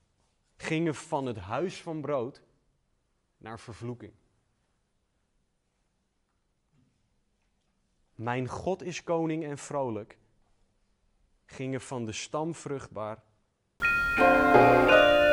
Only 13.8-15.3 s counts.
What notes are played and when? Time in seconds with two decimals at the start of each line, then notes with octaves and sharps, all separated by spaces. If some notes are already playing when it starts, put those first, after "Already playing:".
13.82 F6 A#6 D#7
14.18 D3 F3 C4
14.54 B2 G#4
14.88 C5 D5 D#5 F#6 D#7 F7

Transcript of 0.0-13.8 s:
gingen van het huis van brood naar vervloeking. Mijn God is koning en vrolijk, gingen van de stam vruchtbaar,